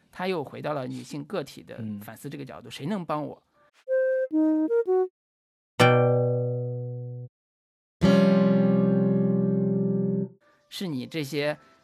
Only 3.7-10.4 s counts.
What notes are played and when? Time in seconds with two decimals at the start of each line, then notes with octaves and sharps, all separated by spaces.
3.89 C5
4.32 D#4
4.69 A#4
4.87 F#4
5.80 B2 D5 G5
8.01 C3 F3 G3 C#4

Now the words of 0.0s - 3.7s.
她又回到了女性个体的反思这个角度，谁能帮我？